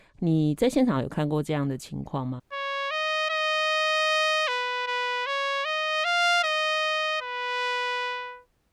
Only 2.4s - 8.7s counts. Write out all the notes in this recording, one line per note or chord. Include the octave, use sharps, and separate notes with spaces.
C#5
D#5
D#5
B4
B4
C#5
D#5
F5
D#5
B4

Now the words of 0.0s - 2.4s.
你在现场有看过这样的情况吗？